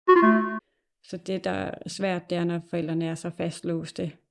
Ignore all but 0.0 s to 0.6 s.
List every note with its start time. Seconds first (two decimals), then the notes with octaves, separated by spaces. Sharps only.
0.09 F#4
0.15 F4
0.22 A3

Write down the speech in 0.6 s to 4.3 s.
Så det, der er svært, det er, når forældrene er så fastlåste